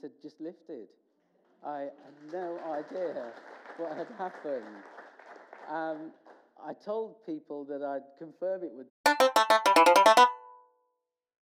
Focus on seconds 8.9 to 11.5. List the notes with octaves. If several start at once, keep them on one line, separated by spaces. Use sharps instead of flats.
D4
C4
A3
A3
G3
E3
F3
G3
A3
B3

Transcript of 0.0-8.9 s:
had just lifted. I had no idea what had happened. Um, I told people that I'd confirm it with